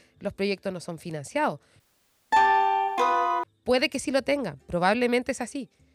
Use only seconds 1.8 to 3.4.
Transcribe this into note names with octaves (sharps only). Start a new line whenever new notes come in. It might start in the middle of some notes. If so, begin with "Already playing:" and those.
G4 A5
F4 B4 D#6